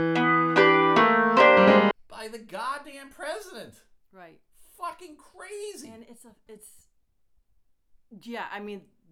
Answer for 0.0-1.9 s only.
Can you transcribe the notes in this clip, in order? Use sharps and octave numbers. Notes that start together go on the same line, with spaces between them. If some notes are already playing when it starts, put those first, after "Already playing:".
Already playing: E3
B3
D4 G4 B4
A3 A#3
A#3 D4 G4 C5
G3
G#3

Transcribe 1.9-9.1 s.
by the goddamn president. Right. Fucking crazy. And it's a it's yeah, I mean